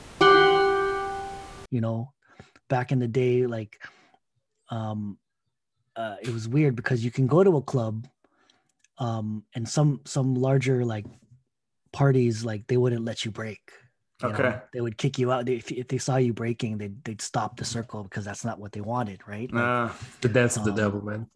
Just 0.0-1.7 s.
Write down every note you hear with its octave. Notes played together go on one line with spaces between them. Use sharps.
G4 F#5 C6